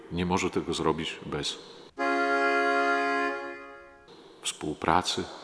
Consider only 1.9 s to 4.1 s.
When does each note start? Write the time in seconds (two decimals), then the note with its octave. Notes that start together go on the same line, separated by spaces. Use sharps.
1.99 C#4 F4 G#4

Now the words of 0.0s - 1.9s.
Nie może tego zrobić bez